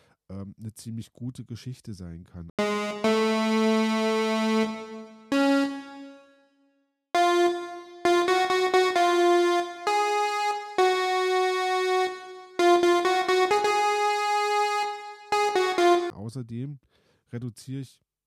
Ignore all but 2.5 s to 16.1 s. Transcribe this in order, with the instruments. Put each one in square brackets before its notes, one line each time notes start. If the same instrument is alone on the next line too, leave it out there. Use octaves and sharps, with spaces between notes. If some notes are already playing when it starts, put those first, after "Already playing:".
[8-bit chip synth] G#3
A3
C#4
F4
F4
F#4
F#4
F#4
F4
G#4
F#4
F4
F4
F#4
F#4
G#4
G#4
G#4
F#4
F4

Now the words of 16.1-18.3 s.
Außerdem reduziere ich